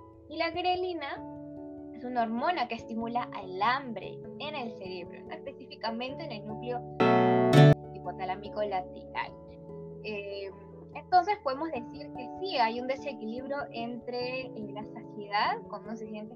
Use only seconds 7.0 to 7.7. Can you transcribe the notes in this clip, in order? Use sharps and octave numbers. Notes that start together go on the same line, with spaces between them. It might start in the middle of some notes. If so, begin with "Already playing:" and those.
Already playing: B2 F#3 A3 C#4 E5 F#5
D3 A3 D4 F#5